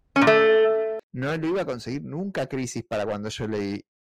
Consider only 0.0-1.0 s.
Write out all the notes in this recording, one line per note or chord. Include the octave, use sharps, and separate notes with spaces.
C#4
A#2
A3